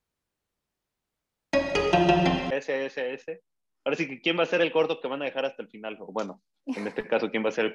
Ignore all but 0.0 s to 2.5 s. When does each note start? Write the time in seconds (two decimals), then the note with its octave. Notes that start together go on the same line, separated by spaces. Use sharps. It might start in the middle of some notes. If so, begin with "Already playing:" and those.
1.54 C#4
1.75 G#4
1.93 F3
2.09 F3
2.26 C4